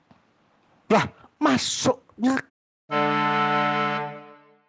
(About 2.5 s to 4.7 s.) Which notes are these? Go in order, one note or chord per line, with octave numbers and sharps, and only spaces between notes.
D3 G#3 A4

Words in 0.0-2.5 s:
Nah, masuknya